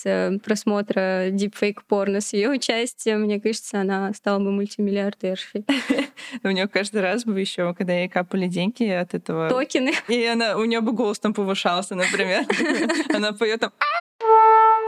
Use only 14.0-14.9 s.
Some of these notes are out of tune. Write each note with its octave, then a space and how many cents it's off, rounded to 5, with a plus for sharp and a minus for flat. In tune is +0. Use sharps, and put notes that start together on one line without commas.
A4 +10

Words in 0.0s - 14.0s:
э, просмотра дипфейк порно с ее участием, мне кажется, она стала бы мультимиллиардершей. У нее каждый раз бы еще, когда ей капали деньги от этого... Токены. И она, у нее бы голос там повышался, например. Она поет там...